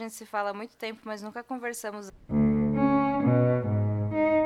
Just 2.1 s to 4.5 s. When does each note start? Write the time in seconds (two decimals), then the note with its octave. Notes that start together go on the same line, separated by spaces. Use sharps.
2.30 D2
2.75 C#4
3.23 B2
3.67 G#2
4.14 D#4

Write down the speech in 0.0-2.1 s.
gente se fala há muito tempo, mas nunca conversamos